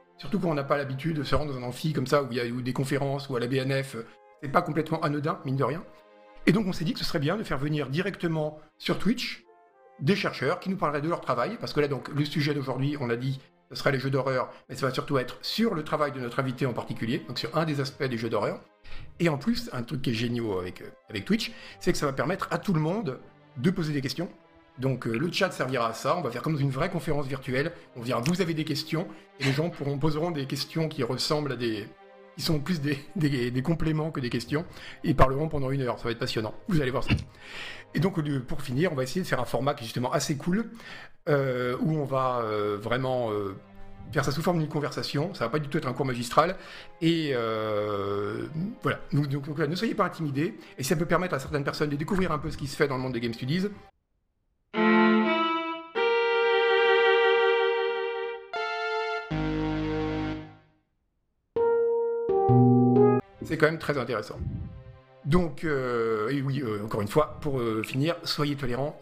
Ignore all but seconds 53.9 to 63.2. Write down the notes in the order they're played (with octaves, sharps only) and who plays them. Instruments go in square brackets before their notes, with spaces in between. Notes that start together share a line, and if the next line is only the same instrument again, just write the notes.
[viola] F3 A3
E4
G4 A#4
[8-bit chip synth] A4 F5
G#1 D#3
[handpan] A#4
G4
B2
G#4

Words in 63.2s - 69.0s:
C'est quand même très intéressant. Donc, euh, et oui, euh, encore une fois, pour euh, finir, soyez tolérants.